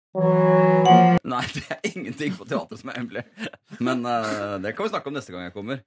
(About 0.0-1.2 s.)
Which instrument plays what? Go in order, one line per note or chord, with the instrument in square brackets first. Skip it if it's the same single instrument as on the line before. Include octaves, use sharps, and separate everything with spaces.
[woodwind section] E3 [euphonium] F#3
[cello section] F3 A#3 [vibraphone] F#5